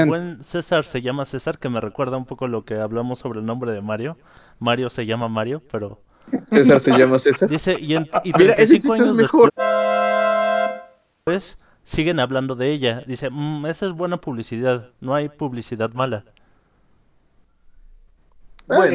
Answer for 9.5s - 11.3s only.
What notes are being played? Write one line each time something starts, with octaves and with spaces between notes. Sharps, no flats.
G#3 C5 E5 F5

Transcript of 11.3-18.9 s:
después siguen hablando de ella. Dice, "Mm, esa es buena publicidad, no hay publicidad mala. Bueno.